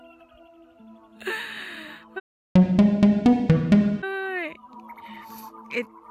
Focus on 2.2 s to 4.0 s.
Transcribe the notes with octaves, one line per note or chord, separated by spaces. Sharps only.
F#3
G#3
G#3
B3
E3
G#3